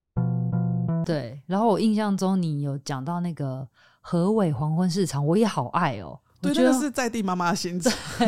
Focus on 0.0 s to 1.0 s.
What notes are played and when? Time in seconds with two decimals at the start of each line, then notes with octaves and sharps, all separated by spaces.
0.17 B2 F3
0.52 B2 F3
0.88 E3